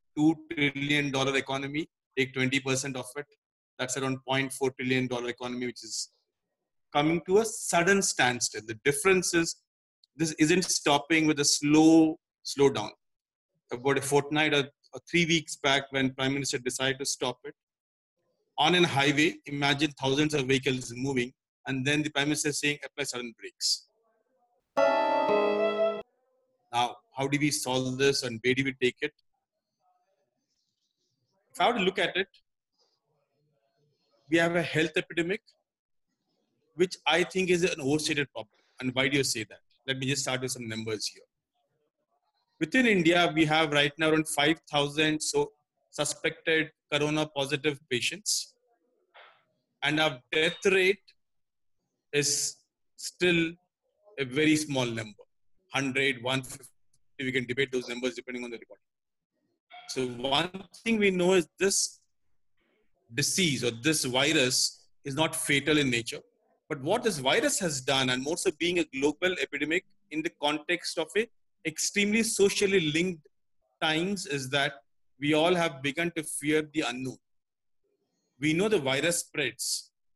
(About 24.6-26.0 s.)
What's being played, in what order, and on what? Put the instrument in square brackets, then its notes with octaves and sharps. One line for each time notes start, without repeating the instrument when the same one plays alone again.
[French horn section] C3 D#4 D5 [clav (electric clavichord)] C#4 [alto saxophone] E5 [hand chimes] A5
[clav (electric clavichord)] G#3 [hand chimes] A#4